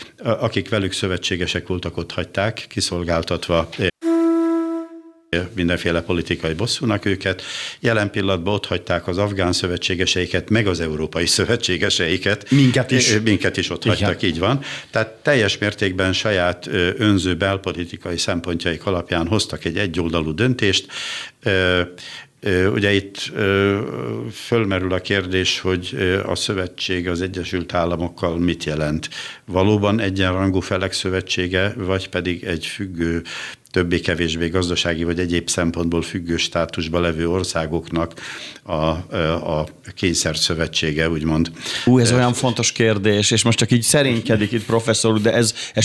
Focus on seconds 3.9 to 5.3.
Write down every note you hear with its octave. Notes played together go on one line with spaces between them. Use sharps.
E4